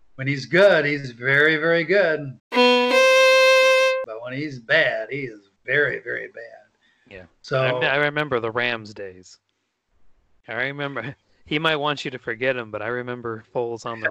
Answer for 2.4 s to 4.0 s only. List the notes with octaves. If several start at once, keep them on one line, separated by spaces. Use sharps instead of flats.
B3
C5